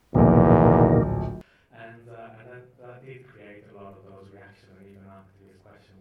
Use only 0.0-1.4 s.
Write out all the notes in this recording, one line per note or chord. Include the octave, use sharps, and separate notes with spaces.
D1 A#1 E2 B2 D#3 A#3